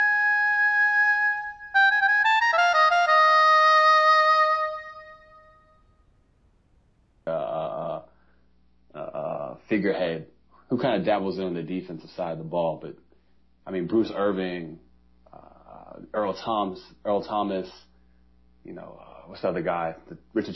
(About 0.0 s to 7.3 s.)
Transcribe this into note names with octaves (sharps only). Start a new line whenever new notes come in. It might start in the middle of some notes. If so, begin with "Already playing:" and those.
Already playing: G#5
G5
G#5
G5
G#5
A5
A#5
E5
F5
D#5
F5
D#5